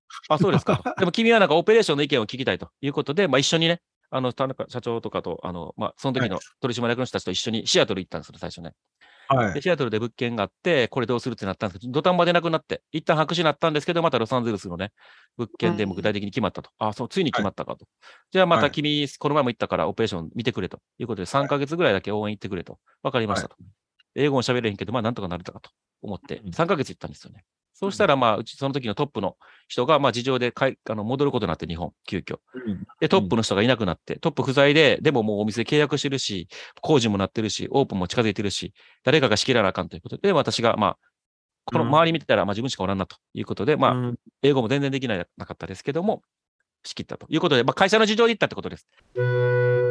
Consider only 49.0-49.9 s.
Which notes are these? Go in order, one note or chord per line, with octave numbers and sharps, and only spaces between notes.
B2 B4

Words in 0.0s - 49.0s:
あ、そうですかと。でも君はなんかオペレーションの意見を聞きたいということで、まあ一緒にね、あの、田中社長とかと、あの、まあその時の取締役の人たちと一緒にシアトル行ったんですよ、最初ね。で、はい。シアトルで物件があって、これどうするってなったんですけど、土壇場でなくなって、一旦白紙になったんですけど、またロサンゼルスのね、物件でも具体的に決まったと。あ、そう、ついに決まったかと。じゃあまはいた君、この前も言ったからオペレーション見てくれということで、3ヶ月ぐらいだけ応援行ってくれと。わかりましたと。英語も喋れへんけど、まあなんとかなれたかと 思って、うん3ヶ月行ったんですよね。そうしたら、まあ、うちその時のトップの人が、まあ、事情でかいあの戻ることになって、日本、急遽。で、トップの人がいなくなって、トップ不在で、でももうお店契約してるし、工事もなってるし、オープンも近づいてるし、誰かが仕切らなあかんということで、私が、まあ、この周り見てたら、まあ自分しかおらんなということで、まあ、うん。英語も全然できないなかったですけども、仕切ったということで、まあ会社の事情で行ったってことです。